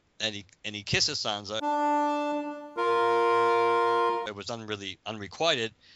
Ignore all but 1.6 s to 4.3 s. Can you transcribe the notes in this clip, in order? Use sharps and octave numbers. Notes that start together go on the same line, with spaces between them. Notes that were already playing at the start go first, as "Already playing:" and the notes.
D4
F4 A#4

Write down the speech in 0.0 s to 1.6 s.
And he and he kisses Sansa.